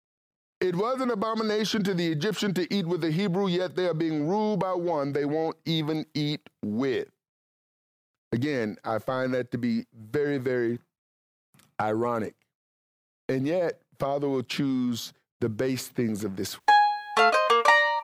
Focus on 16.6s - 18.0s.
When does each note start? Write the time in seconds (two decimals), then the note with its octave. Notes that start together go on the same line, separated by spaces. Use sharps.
16.68 G#5
17.17 A3 F5
17.32 C5 D#5
17.50 A#3
17.65 D5 A#5